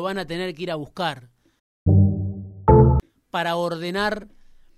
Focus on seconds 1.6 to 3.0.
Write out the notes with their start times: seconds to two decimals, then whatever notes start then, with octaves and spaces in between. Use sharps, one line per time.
1.86 G2 D#3 G3
2.68 D2 C3 F3 A3 A4